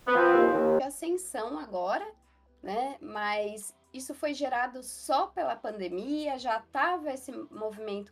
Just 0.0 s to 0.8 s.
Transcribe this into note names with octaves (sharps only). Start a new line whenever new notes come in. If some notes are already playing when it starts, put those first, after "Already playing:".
B3
F3 C4
D#2
D#2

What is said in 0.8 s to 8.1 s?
ascensão agora, né? Mas isso foi gerado só pela pandemia, já estava esse movimento